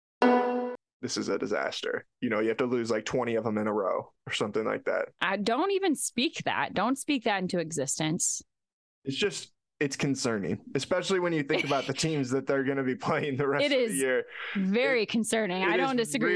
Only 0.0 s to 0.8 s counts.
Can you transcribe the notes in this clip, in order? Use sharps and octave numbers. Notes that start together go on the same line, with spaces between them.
B3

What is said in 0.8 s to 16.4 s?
this is a disaster. You know, you have to lose like 20 of them in a row or something like that. I don't even speak that. Don't speak that into existence. It's just it's concerning, especially when you think about the teams that they're going to be playing the rest it of the year. Very it, concerning. It I don't disagree.